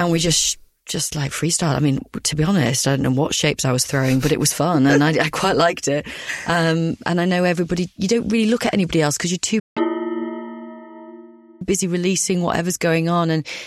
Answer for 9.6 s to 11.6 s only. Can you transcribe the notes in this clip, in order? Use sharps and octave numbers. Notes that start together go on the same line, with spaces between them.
A#3 E4 F4